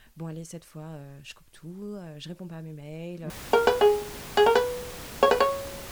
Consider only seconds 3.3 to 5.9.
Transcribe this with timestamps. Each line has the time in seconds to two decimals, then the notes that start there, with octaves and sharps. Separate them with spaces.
3.53 A#4
3.67 B4
3.81 G#4
4.37 G#4
4.46 A#4
4.55 B4
5.23 C#5
5.31 B4
5.40 C#5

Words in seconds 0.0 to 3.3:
bon allez cette fois, euh, je coupe tout, je réponds pas à mes mails, euh,